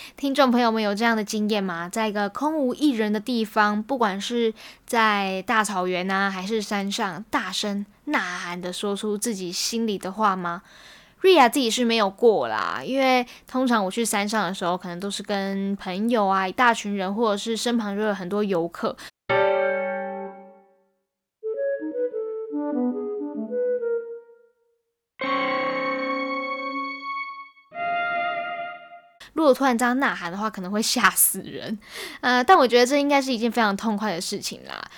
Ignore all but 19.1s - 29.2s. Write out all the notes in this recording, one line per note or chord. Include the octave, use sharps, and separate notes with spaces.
G3 C#4 A4 D5
A4
C#5
D#4
B4
A4
D4
B3
G#4
D4
A3
B4
A#4
C#4 C5 C#6 C#7
D#5 F5